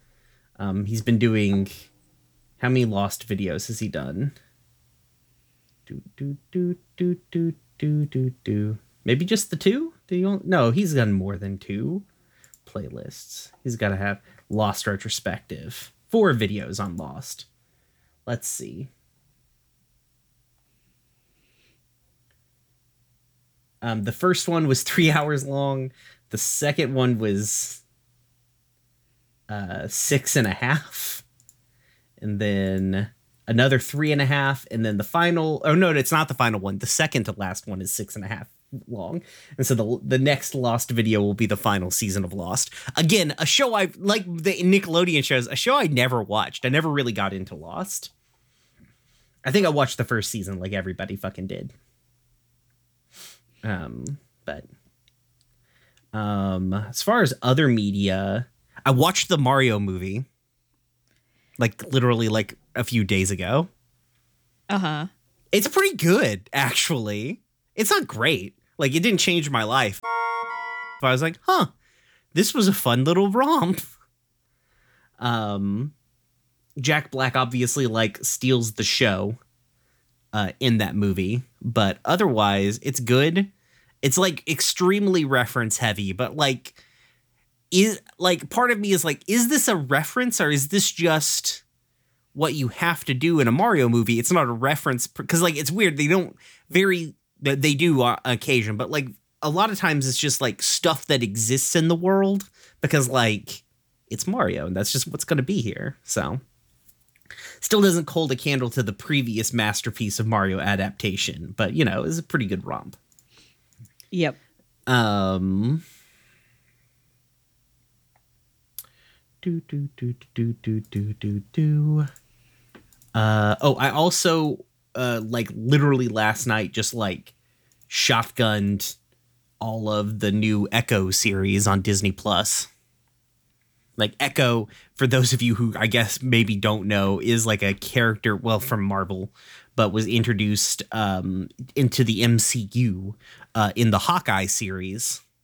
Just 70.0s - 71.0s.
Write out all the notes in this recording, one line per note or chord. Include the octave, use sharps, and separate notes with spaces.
A#4 F5 C#6
B5